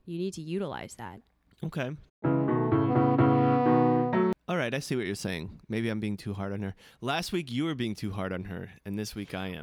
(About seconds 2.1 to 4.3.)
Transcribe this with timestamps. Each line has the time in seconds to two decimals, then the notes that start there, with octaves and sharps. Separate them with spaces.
2.24 C#3 E3 G#3
2.48 B2 D#3
2.55 A3
2.72 A2 C#3
2.88 B3
2.95 A2 C#3
3.18 A2 C#3 B3
3.65 B2 D#3
4.13 F#3 A3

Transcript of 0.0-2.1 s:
You need to utilize that. Okay.